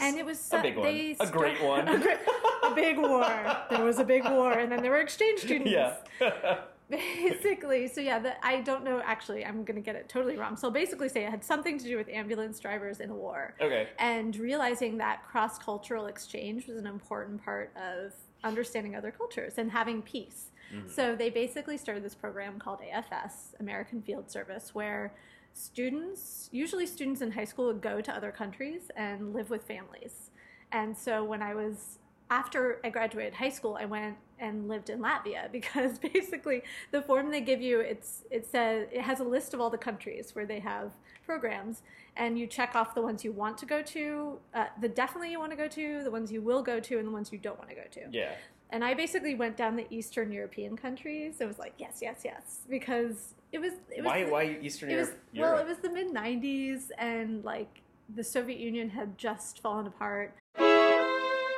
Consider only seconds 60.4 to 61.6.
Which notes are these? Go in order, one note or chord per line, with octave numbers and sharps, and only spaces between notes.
E4 G#4 C#5 E5
C5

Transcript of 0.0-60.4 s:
And it was a big one. A great one. a, great- a big war. There was a big war, and then there were exchange students. yeah. basically. So yeah the, i don't know actually i'm going to get it totally wrong. So I'll basically say it had something to do with ambulance drivers in a war. Okay. and realizing that cross-cultural exchange was an important part of understanding other cultures and having peace. Mm-hmm. So they basically started this program called afs american field service where students usually students in high school would go to other countries and live with families. And so when i was after I graduated high school, I went and lived in Latvia because basically the form they give you it's it says it has a list of all the countries where they have programs, and you check off the ones you want to go to, uh, the definitely you want to go to, the ones you will go to, and the ones you don't want to go to. Yeah. And I basically went down the Eastern European countries. It was like yes, yes, yes, because it was. It was Why? the- Why Eastern it was Europe? well, it was the mid '90s, and like the Soviet Union had just fallen apart,